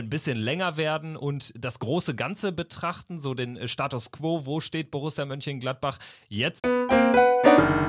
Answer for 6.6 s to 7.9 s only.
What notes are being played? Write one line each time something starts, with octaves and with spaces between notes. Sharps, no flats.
B3
A#3 C4 G5
B4 F#5
B3 D4 D#4 C#5 D5 F#5
F#1 D3 D#3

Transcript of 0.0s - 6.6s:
ein bisschen länger werden und das große Ganze betrachten, so den äh, Status quo, wo steht Borussia Mönchengladbach. Jetzt